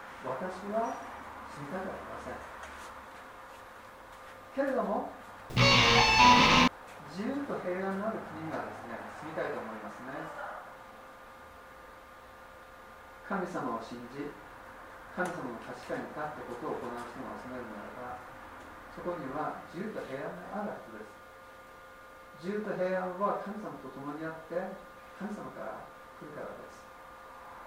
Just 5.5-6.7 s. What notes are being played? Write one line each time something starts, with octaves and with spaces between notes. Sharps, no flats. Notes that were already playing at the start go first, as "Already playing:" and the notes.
B1 C#5
A#2 A#3
F#5 A5
F#2 B3
D2 C4
E2 F3